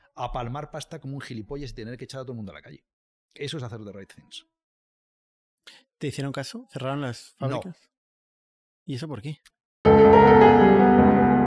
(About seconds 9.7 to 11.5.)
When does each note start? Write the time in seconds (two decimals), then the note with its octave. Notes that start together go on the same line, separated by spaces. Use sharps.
9.85 C#2 A4
9.99 A4
10.04 C#2
10.13 A#4
10.22 B3 A4
10.41 B3 G#4
10.60 G3
10.79 B3
10.98 C#2
11.17 B3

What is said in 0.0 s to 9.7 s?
a palmar pasta como un gilipollas y tener que echar a todo el mundo a la calle. Eso es hacer the right things. ¿Te hicieron caso? ¿Cerraron las No. fábricas? ¿Y eso por qué?